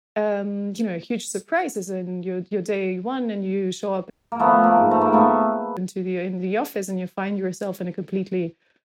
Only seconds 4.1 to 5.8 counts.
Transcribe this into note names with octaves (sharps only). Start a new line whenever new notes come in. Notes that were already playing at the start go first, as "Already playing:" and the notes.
A#3
F3 A3 B3
A#3
G#2
A3
A#3
A3 B3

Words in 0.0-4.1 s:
um, you know, a huge surprises in your, your day one and you show up